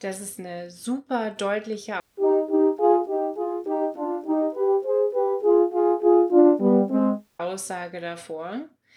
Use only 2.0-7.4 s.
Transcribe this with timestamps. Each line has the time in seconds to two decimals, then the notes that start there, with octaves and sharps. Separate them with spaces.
2.19 D#4 G4
2.49 D#4 G4
2.79 F4 G#4
3.08 D#4 G4
3.37 F4 G#4
3.67 D#4 G4
3.96 D4 F4
4.26 D#4 G4
4.54 G4 B4
4.84 G#4 C5
5.14 G4 B4
5.43 F4 G#4
5.72 F4 G#4
6.02 F4 G#4
6.31 D4 F4
6.60 G3 B3
6.89 G#3 C4